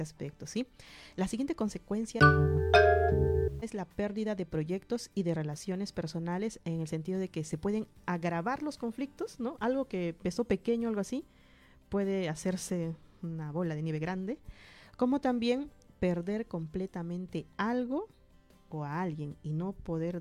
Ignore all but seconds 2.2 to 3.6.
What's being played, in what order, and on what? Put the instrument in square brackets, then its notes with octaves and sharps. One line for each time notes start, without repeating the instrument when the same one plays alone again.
[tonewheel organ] E2 G4 A4 [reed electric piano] D3 [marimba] D6 F#6
[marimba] G#4 D#5 G6 [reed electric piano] F5 G#6
[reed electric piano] C#2